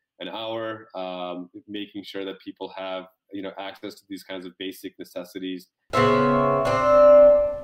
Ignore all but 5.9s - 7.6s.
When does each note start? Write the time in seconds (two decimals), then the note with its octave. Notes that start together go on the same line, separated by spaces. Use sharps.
5.93 C#3 B3 C4 E5
6.65 C4 D4